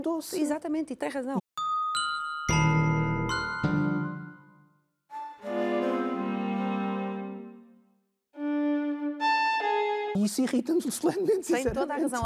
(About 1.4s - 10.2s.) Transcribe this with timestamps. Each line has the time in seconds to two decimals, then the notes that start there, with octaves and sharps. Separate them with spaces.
1.57 D#6
1.95 F6 F#7
2.49 D#1 D#3 E3 A5 B5 C7
3.29 C6 F6 F#6
3.63 D3 F3 G3
5.11 A5
5.43 G#3 B3 F4 D5
5.81 C4
6.16 G3 A#3
6.55 C4
8.36 D4
9.21 A5
9.62 G#4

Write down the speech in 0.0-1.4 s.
doce. Exatamente, e tem razão.